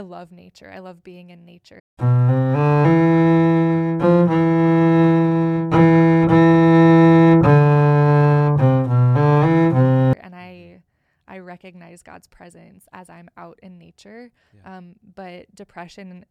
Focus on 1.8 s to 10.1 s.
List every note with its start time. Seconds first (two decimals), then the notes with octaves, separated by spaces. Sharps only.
1.99 B2
2.28 C3
2.56 D3
2.85 E3
4.00 F3
4.28 E3
5.71 E3
6.29 E3
7.44 D3
8.58 C3
8.87 B2
9.15 D3
9.44 E3
9.73 C3